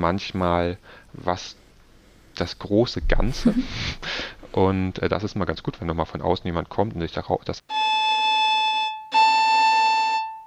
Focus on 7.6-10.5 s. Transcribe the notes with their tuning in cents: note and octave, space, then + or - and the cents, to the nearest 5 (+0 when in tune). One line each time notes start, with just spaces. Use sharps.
A5 -20
A5 +10